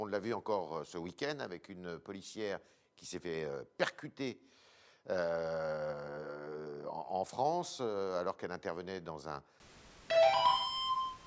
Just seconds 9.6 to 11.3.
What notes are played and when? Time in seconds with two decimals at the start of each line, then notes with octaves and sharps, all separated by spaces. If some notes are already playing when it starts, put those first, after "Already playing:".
10.11 E5
10.23 G5
10.34 B5
10.46 C6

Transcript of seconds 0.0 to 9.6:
On l'a vu encore euh, ce week-end avec une policière qui s'est fait euh, percuter euh, en, France alors qu'elle intervenait